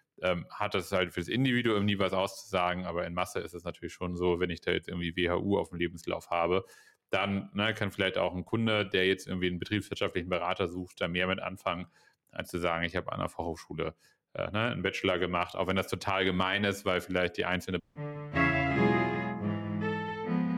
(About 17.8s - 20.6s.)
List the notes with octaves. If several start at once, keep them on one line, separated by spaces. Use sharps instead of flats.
D3
E2 C#3 E4 C#5 E5 F5
B2 F#3 G#3 E4 F4 G#4
G#2 E3
A4
F3 G#3 B3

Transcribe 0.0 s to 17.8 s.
ähm, hat das halt fürs Individuum nie was auszusagen, aber in Masse ist es natürlich schon so, wenn ich da jetzt irgendwie WHU auf dem Lebenslauf habe, dann ne, kann vielleicht auch ein Kunde, der jetzt irgendwie einen betriebswirtschaftlichen Berater sucht, da mehr mit anfangen, als zu sagen, ich habe an der Fachhochschule äh, ne, einen Bachelor gemacht, auch wenn das total gemein ist, weil vielleicht die einzelne